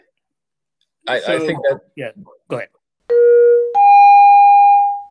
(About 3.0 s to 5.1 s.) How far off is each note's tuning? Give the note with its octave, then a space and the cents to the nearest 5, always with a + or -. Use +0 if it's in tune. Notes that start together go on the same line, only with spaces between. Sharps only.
A#4 +40
G#5 -45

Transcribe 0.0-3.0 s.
I, so, I think that yeah, go ahead.